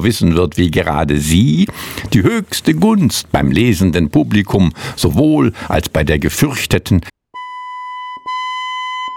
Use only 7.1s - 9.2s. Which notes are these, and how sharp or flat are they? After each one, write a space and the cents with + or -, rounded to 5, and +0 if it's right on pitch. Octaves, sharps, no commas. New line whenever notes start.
B5 +20
B5 +40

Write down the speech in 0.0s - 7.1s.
wissen wird wie gerade Sie, die höchste Gunst beim lesenden Publikum sowohl als bei der gefürchteten